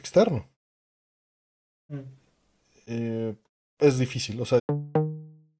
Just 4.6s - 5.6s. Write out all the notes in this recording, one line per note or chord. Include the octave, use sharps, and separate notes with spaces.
D3
D#3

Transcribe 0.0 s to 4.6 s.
externo. Mm. Eh, es difícil, o sea,